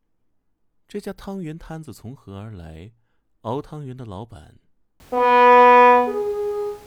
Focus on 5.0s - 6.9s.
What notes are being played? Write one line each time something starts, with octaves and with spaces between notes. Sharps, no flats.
B3
G#4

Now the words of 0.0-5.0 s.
这家汤圆摊子从何而来？熬汤圆的老板，